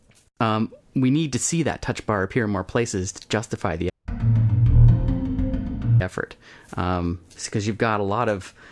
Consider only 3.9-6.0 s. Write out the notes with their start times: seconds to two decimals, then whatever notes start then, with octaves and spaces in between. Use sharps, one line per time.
4.08 A#3
4.20 A2
4.35 G2
4.49 A#1
4.66 D#1
4.88 F3
5.08 C4
5.25 D#3
5.38 C4
5.53 A#3
5.66 C#2
5.82 A#1